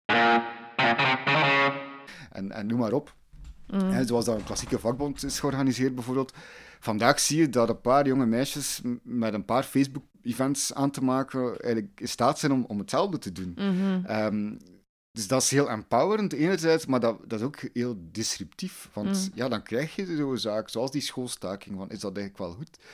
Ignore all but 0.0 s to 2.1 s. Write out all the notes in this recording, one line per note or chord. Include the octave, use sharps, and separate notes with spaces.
G#2
A#2
C3
A#2
C#3
C3
C#3
D#3
C#3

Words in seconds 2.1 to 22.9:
en, en noem maar op. Mm. zoals dat een klassieke vakbond is georganiseerd bijvoorbeeld. Vandaag zie je dat een paar jonge meisjes met een paar Facebook-events aan te maken eigenlijk in staat zijn om, om hetzelfde te doen. Mhm. Ehm, dus dat is heel empowerend enerzijds, maar dat, dat is ook heel disruptief. Want mm. ja, dan krijg je zo'n zaak, zoals die schoolstaking, van is dat eigenlijk wel goed